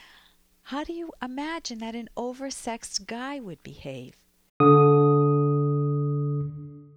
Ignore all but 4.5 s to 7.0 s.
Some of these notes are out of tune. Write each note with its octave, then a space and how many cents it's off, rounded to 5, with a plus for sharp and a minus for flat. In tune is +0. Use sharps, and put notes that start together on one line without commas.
D3 -25 D#6 +0